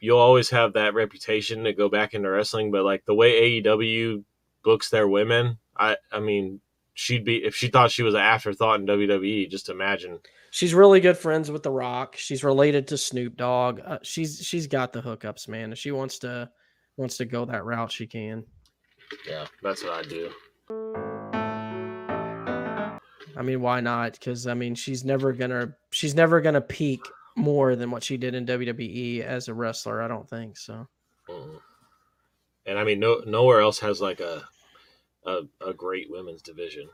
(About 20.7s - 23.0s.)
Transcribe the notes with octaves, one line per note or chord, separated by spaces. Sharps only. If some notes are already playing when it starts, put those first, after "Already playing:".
Already playing: A3
G#1
A2 A3
F#3
A1 A3
A1 B3
A3
G#3